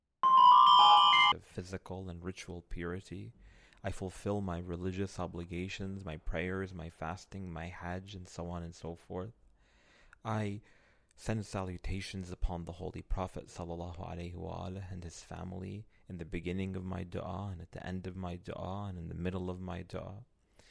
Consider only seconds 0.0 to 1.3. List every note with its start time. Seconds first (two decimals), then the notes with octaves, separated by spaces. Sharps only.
0.23 C6
0.37 B5
0.52 D6
0.67 G7
0.79 G#5
0.97 F#7
1.13 C7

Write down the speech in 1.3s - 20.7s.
of physical and ritual purity. I fulfill my religious obligations, my prayers, my fasting, my hajj, and so on and so forth. I send salutations upon the Holy Prophet sallallahu and his family in the beginning of my dua and at the end of my dua and in the middle of my dua.